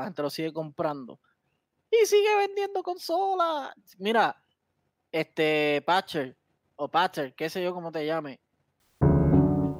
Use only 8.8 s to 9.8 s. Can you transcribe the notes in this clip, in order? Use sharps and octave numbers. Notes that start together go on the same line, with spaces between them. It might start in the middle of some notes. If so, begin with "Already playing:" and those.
E1 D2 C#3 F3
F#2 D3 F#3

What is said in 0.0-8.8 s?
la gente lo sigue comprando. Y sigue vendiendo consolas. Mira, este Patcher, o Patcher, qué sé yo cómo te llame,